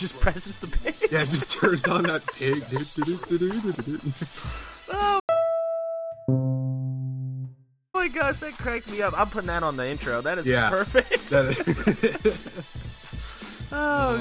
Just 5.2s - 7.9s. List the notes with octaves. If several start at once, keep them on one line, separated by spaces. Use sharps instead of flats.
E5
C3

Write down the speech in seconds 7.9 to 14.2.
my gosh, that cracked me up. I'm putting that on the intro. That is Yeah. perfect. oh,